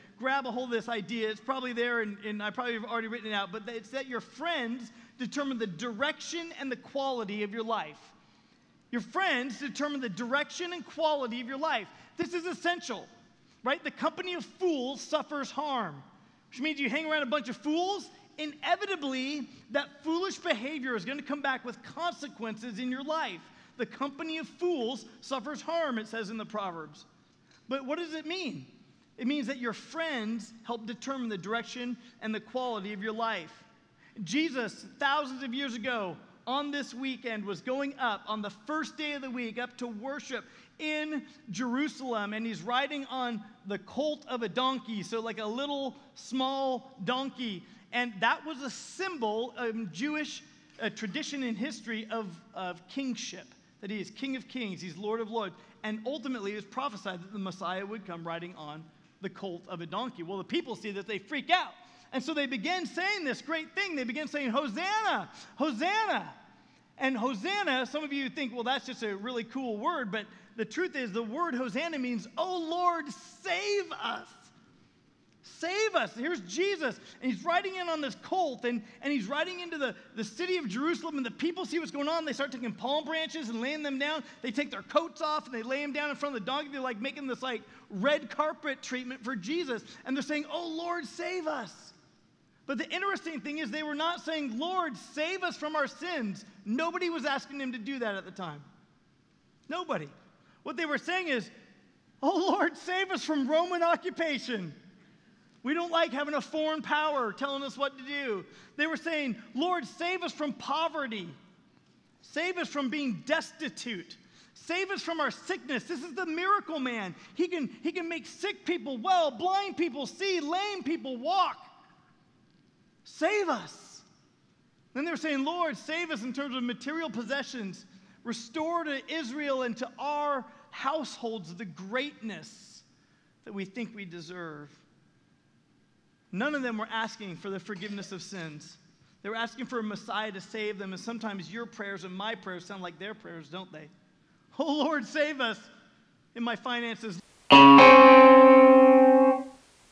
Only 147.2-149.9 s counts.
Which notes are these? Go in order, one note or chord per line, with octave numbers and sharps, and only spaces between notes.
C#3
C4 C#4